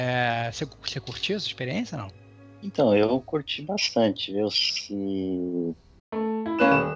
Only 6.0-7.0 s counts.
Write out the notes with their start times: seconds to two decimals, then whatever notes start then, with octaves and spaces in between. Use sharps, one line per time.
6.12 A3
6.46 E4
6.59 A#3 C#4 B4 F#6 E7
6.71 D#1 E7